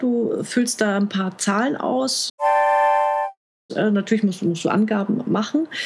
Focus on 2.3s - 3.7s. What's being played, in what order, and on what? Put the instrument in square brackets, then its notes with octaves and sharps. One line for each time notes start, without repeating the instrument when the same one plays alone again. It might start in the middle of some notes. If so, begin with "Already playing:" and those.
[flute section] D5 G5 A5 C6